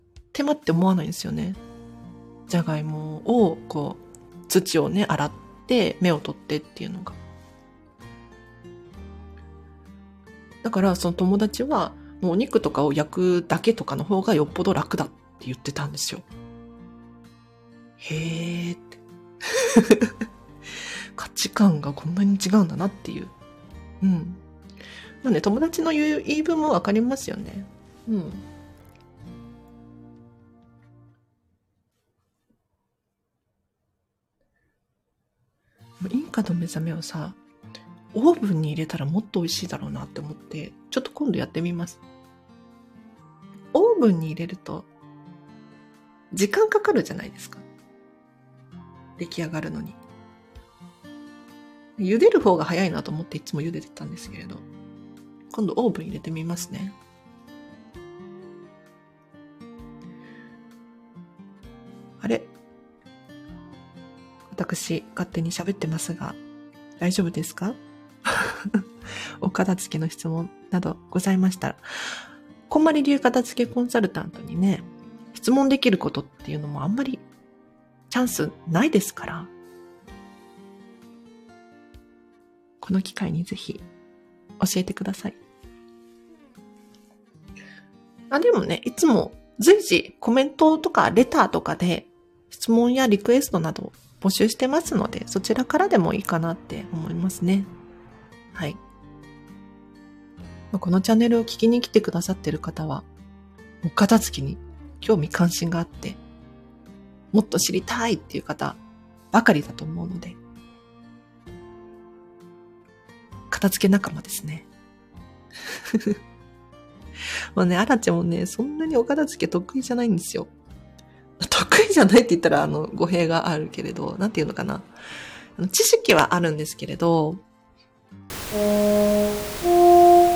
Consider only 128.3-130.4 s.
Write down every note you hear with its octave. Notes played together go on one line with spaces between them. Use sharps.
G#3
F4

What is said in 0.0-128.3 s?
手間って思わないんですよね。じゃがいもを、こう、土をね、洗って芽を取ってっていうのが。だからその友達はもうお肉とかを焼くだけとかの方がよっぽど楽だって言ってたんですよ。へーって。価値観がこんなに違うんだなっていう。うん。まあね、友達の言う言い分もわかりますよね。うん。インカの目覚めをさ、オーブンに入れたらもっと美味しいだろうなって思って、ちょっと今度やってみます。オーブンに入れると、時間かかるじゃないですか。出来上がるのに。茹でる方が早いなと思っていつも茹でてたんですけれど、今度オーブン入れてみますね。あれ？私、勝手に喋ってますが、大丈夫ですか？お片付けの質問などございましたら、こんまり流片付けコンサルタントにね、質問できることっていうのもあんまりチャンスないですから、この機会にぜひ教えてください。あ、でもね、いつも随時コメントとかレターとかで質問やリクエストなど募集してますので、そちらからでもいいかなって思いますね。はい。このチャンネルを聞きに来てくださってる方は、お片付きに興味関心があって、もっと知りたいっていう方ばかりだと思うので、片付け仲間ですね。まあね、アラチェもね、そんなにお片付け得意じゃないんですよ。得意じゃないって言ったら、あの、語弊があるけれど、なんていうのかな。知識はあるんですけれど、